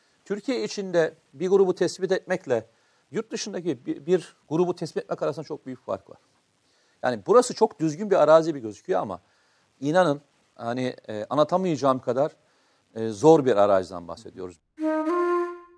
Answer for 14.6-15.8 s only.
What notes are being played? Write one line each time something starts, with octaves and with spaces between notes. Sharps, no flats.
D#4
D#4
F4